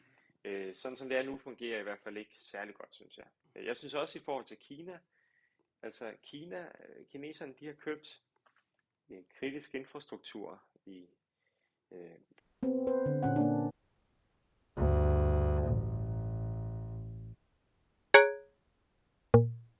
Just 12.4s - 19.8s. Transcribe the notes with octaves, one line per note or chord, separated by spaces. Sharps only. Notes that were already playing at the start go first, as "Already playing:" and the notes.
B3 C4
B4 C5
D3
A#2 C#4 F#5
A#3 D4
D2 G2
A1
G#4 C#5 A#5 F#6 G#6 D7
A#2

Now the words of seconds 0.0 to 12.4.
Øh, sådan som det er nu, fungerer i hvert fald ikke særlig godt, synes jeg. Øh, jeg synes også i forhold til Kina, altså Kina, øh, kineserne, de har købt en kritisk infrastruktur i øh,